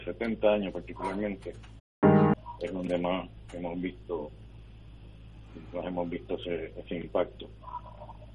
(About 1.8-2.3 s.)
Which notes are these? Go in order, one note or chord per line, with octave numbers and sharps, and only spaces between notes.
G2 D#3 G#3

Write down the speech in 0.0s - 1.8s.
70 años particularmente,